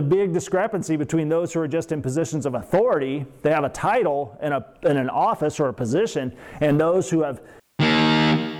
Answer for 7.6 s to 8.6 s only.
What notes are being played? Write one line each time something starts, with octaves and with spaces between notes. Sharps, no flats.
D#3 A#3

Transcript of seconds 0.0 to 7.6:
big discrepancy between those who are just in positions of authority, they have a title and, a, and an office or a position, and those who have